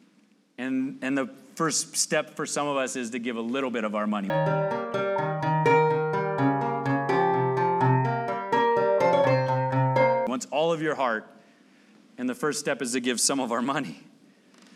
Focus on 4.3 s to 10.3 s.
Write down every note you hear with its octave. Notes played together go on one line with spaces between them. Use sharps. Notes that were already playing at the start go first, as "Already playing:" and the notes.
Already playing: D#3 C#5
G3
A#3
G3
D#3
D#3
D#3 A#4
D#3
G3
C#3
A#3
C#3
F3 G4
C3
F3
C3
A#3
G3
A#3 A#4
G3
F3 C5
C#5
C3 C5
C3
C3
A#3 C5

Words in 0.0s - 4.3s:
And, and the first step for some of us is to give a little bit of our money.